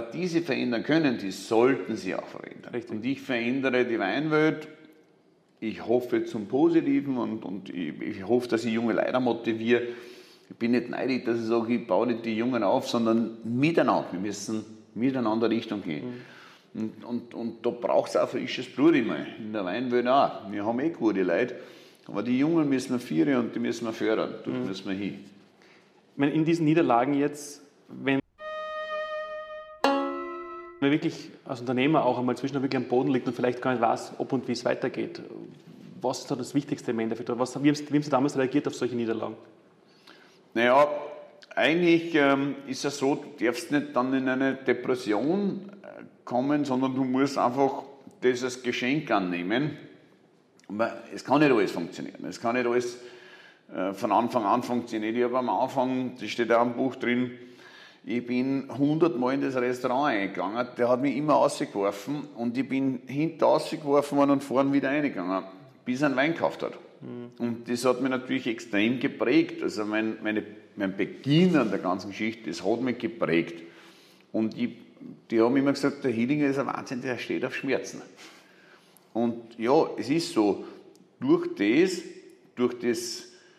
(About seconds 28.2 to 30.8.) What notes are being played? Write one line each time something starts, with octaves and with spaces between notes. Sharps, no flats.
D#5
C#4 F4 E5